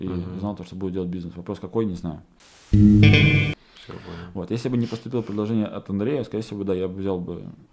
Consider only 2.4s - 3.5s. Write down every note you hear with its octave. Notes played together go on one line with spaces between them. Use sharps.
G#2
D3
D3